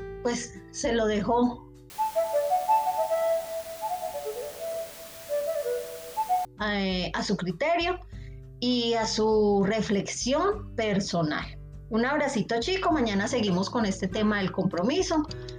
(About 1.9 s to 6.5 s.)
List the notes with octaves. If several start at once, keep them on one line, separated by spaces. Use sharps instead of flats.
A5
E5
D5
F#5
A5
F#5
E5
E5
A5
F#5
E5
D5
A4
B4
D5
E5
D5
E5
D5
B4
A5
F#5